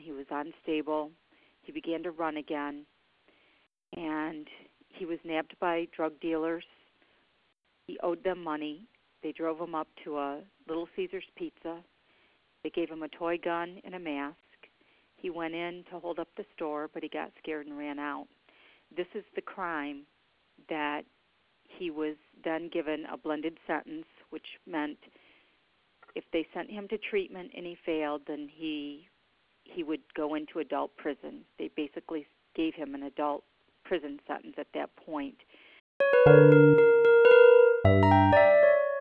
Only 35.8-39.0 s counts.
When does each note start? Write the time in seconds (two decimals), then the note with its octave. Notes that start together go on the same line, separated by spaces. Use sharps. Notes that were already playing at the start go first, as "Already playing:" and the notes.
36.00 C#5
36.13 B4
36.26 D3 A#4
36.52 A#4
36.78 A#4
37.05 A#4
37.25 B4
37.31 A#4
37.84 G2 E5
38.03 A#5
38.11 G5
38.33 D5
38.37 E5
38.63 C#5